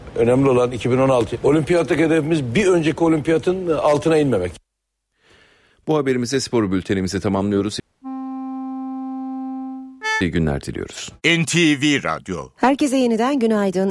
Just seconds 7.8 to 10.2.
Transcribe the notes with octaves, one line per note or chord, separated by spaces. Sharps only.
C4
A4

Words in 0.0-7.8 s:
Önemli olan 2016. Olimpiyattaki hedefimiz bir önceki olimpiyatın altına inmemek. Bu haberimize spor bültenimizi tamamlıyoruz.